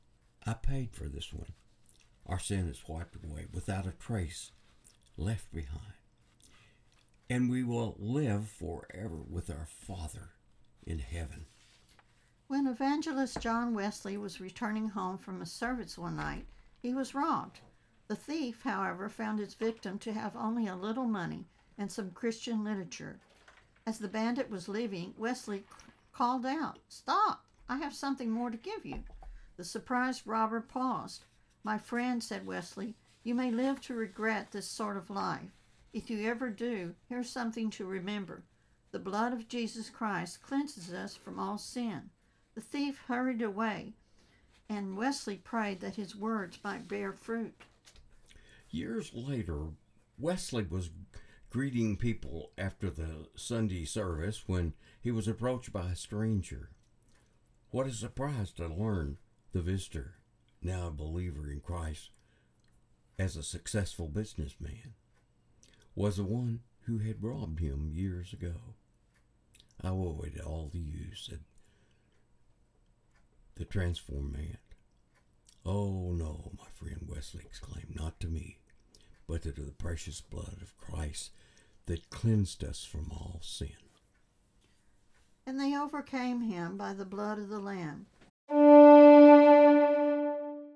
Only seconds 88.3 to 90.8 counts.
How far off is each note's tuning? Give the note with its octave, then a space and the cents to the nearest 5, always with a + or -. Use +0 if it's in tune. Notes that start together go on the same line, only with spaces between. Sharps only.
D4 -5